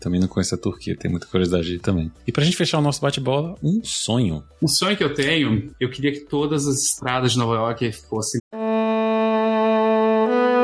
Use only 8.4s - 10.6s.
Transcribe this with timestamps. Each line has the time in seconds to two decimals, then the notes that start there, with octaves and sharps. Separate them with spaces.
8.57 A3
10.29 B3